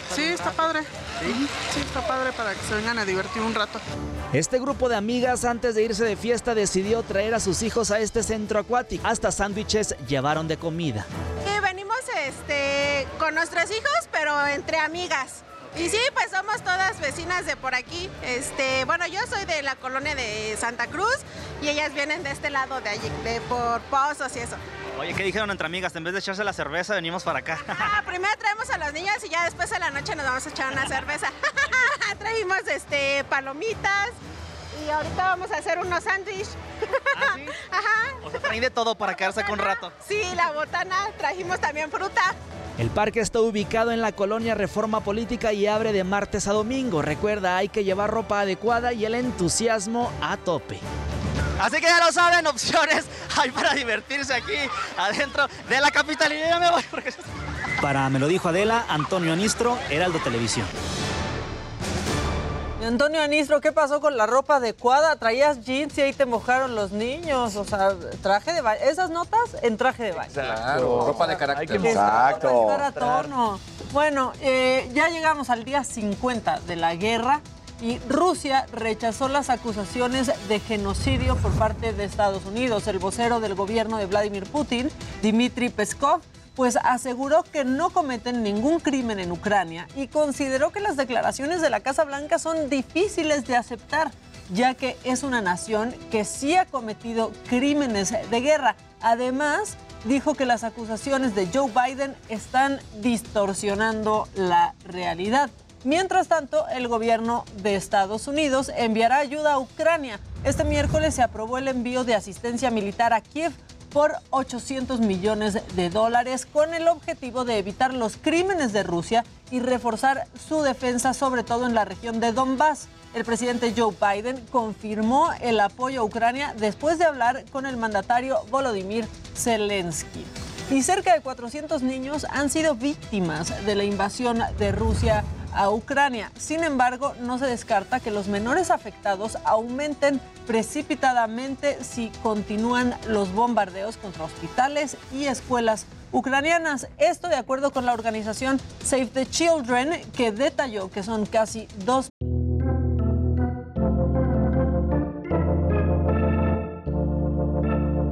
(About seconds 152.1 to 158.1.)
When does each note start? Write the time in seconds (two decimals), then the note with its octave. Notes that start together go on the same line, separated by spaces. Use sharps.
152.21 E2 B2
152.60 C3 C4
152.99 A3
153.38 B3
153.76 D2 C3 F3 A3
154.15 C4
154.25 B3
154.34 A3
154.44 B3
154.53 C3 C4
154.92 D3 D4
155.25 F4
155.30 E2 D3 E3 F3 E4
155.70 G#3 G#4
156.08 A3 A4
156.86 D2 D3 F3
157.63 A3 A4